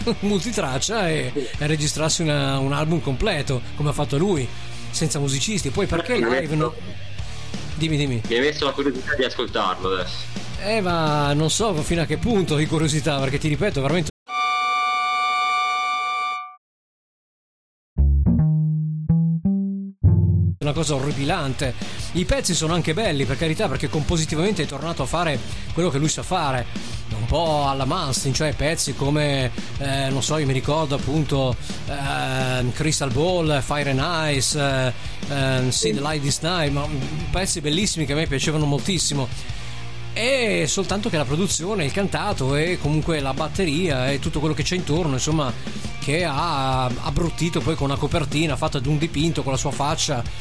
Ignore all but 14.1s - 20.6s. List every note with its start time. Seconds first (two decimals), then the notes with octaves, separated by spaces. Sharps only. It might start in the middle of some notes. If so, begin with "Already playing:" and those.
14.31 F#5 D6
17.98 C#2
18.26 D#1 F3 A#3
18.39 D#3
19.09 E3
19.45 G3
20.04 F#2 A2 D#3 F3